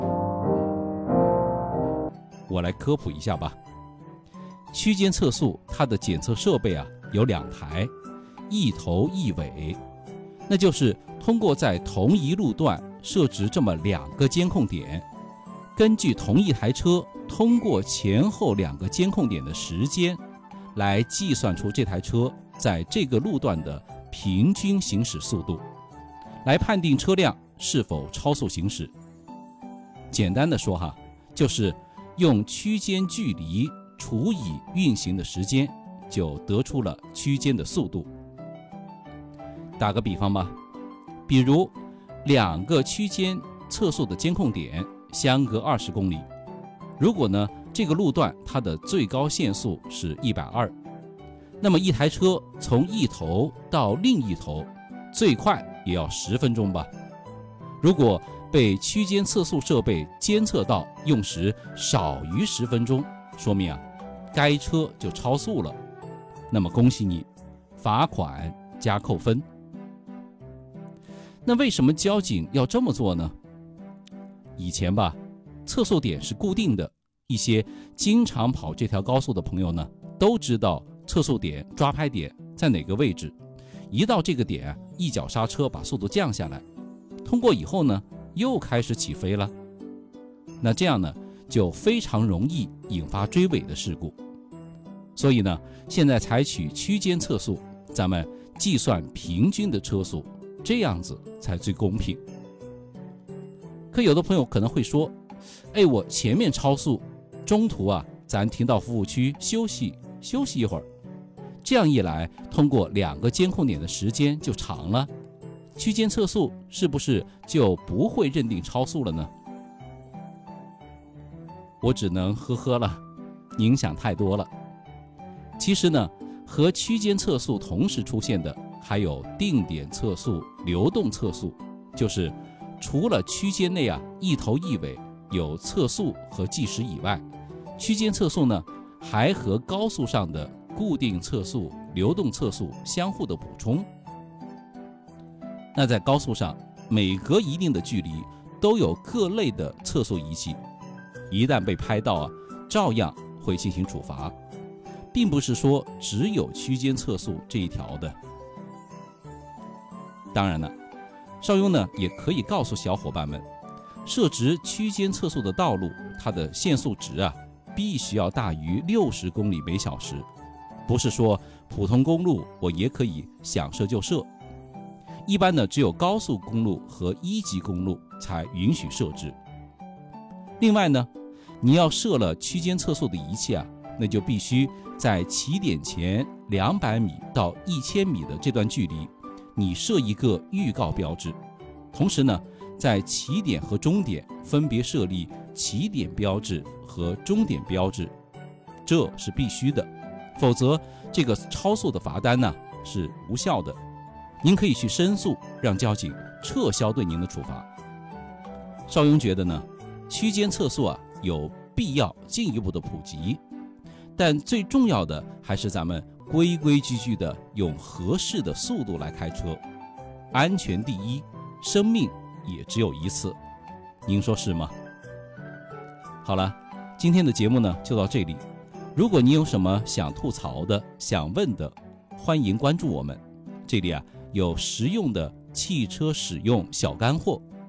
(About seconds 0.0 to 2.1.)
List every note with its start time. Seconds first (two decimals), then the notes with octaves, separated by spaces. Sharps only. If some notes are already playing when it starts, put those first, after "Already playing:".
Already playing: G#1 G2 F3
0.41 F2 D#3 G3
1.06 C2 A#2 F3 C4
1.71 C2 C3 D#3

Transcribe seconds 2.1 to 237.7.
我来科普一下吧。区间测速它的检测设备啊有两台，一头一尾，那就是通过在同一路段设置这么两个监控点，根据同一台车通过前后两个监控点的时间，来计算出这台车。在这个路段的平均行驶速度，来判定车辆是否超速行驶。简单的说哈，就是用区间距离除以运行的时间，就得出了区间的速度。打个比方吧，比如两个区间测速的监控点相隔二十公里，如果呢这个路段它的最高限速是一百二。那么一台车从一头到另一头，最快也要十分钟吧。如果被区间测速设备监测到用时少于十分钟，说明啊，该车就超速了。那么恭喜你，罚款加扣分。那为什么交警要这么做呢？以前吧，测速点是固定的，一些经常跑这条高速的朋友呢，都知道。测速点、抓拍点在哪个位置？一到这个点，一脚刹车把速度降下来，通过以后呢，又开始起飞了。那这样呢，就非常容易引发追尾的事故。所以呢，现在采取区间测速，咱们计算平均的车速，这样子才最公平。可有的朋友可能会说：“哎，我前面超速，中途啊，咱停到服务区休息休息一会儿。”这样一来，通过两个监控点的时间就长了，区间测速是不是就不会认定超速了呢？我只能呵呵了，您想太多了。其实呢，和区间测速同时出现的还有定点测速、流动测速，就是除了区间内啊一头一尾有测速和计时以外，区间测速呢还和高速上的。固定测速、流动测速相互的补充。那在高速上，每隔一定的距离都有各类的测速仪器，一旦被拍到啊，照样会进行处罚，并不是说只有区间测速这一条的。当然了，邵雍呢也可以告诉小伙伴们，设置区间测速的道路，它的限速值啊，必须要大于六十公里每小时。不是说普通公路我也可以想设就设，一般呢只有高速公路和一级公路才允许设置。另外呢，你要设了区间测速的仪器啊，那就必须在起点前两百米到一千米的这段距离，你设一个预告标志，同时呢，在起点和终点分别设立起点标志和终点标志，这是必须的。否则，这个超速的罚单呢是无效的。您可以去申诉，让交警撤销对您的处罚。邵雍觉得呢，区间测速啊有必要进一步的普及，但最重要的还是咱们规规矩矩的用合适的速度来开车，安全第一，生命也只有一次，您说是吗？好了，今天的节目呢就到这里。如果你有什么想吐槽的、想问的，欢迎关注我们，这里啊有实用的汽车使用小干货，